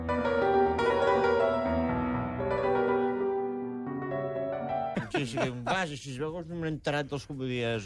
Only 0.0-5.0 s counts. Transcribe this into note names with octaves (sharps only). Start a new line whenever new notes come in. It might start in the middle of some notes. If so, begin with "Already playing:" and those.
Already playing: E2
B4 D5
A#3
A#4 C#5
B2 G4
G4
E2 G4
F#4 A#4
B4
B2 A#4 C#5
C#5
G4 B4
A#3
A#4 C#5
B2 C#5 E5
E2
B1
B1
G3 C#5
B4 D5
C#5
B3 G4 B4
F#4 A#4
B2 G4 B4
G3
G4
B3
B2
C#3 F#4
F#4
G3 C#5 E5
C#3 C#5 E5
D5 F#5
A#3
E5 G5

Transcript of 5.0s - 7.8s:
Sí, sí, vas, així es veu que no m'he enterat dels que podies...